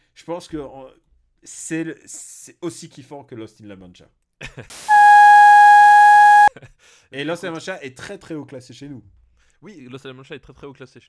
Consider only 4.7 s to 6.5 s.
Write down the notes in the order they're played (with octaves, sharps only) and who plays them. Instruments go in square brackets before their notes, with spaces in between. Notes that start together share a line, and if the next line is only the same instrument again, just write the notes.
[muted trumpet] G#5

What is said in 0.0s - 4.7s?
Je pense que en- c'est le- c'est aussi kiffant que Lost in La Mancha.